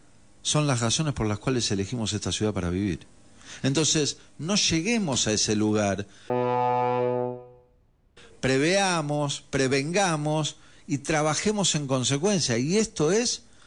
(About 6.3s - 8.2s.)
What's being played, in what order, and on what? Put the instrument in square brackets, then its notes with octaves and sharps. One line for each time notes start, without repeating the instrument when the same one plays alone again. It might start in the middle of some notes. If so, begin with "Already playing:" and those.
Already playing: [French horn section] B2